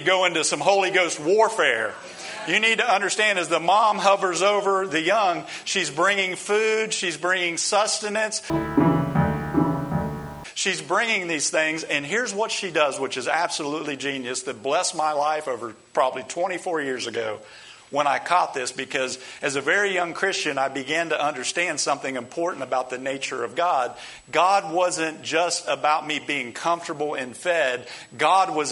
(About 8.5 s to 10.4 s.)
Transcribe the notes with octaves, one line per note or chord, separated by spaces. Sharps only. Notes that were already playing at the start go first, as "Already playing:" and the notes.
Already playing: D2 E4
C#3 E3
D2
C#3 E3
D2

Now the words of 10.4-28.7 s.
she's bringing these things. And here's what she does, which is absolutely genius, that blessed my life over probably 24 years ago when I caught this because as a very young Christian, I began to understand something important about the nature of God. God wasn't just about me being comfortable and fed, God was